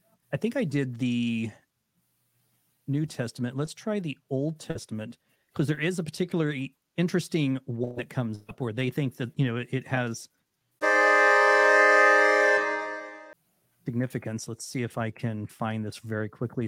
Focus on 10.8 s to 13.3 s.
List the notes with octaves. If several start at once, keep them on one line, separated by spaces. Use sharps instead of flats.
D#4 G#4 C5 D5